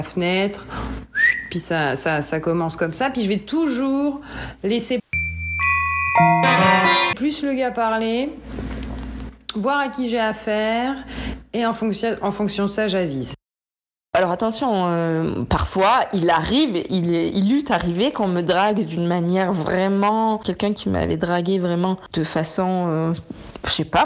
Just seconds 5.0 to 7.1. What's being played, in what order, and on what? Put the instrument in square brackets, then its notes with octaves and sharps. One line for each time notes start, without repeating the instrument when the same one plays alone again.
[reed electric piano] E2 [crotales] D7
[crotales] C#6 B6 D#7
[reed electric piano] E3 F5 A#5 [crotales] B6 C7 D#7
[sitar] C3 B3 C4
F#3 G3
[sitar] C4 F4 [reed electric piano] B5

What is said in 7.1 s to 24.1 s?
plus le gars parler, voir à qui j'ai affaire et en fonction, en fonction de ça, j'avise. Alors attention, euh, parfois il arrive, il, est, eût arrivé qu'on me drague d'une manière vraiment. Quelqu'un qui m'avait dragué vraiment de façon. Euh, je sais pas